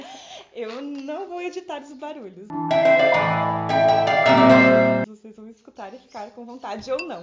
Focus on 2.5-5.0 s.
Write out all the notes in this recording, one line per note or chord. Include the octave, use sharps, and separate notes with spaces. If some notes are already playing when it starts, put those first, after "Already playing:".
Already playing: E3 D4
E5 G5
C5 E5
D5 F5
A2 E3
E5 G5
E5 G5
D5 F5
A#2 G3 C4 E5
D5
C5 E5